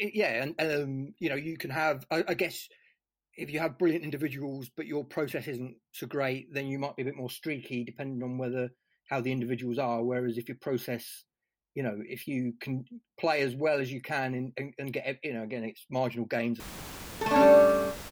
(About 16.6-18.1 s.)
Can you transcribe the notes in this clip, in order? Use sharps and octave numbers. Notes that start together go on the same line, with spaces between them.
G3 A3 C#4 D4 A4